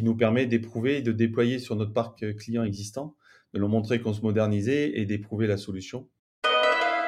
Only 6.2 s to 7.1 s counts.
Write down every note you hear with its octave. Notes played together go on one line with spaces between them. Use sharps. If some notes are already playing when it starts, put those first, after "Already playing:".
B3 D#5
E5
E4
F5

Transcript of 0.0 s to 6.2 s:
nous permet d'éprouver et de déployer sur notre parc client existant, de leur montrer qu'on se modernisait et d'éprouver la solution.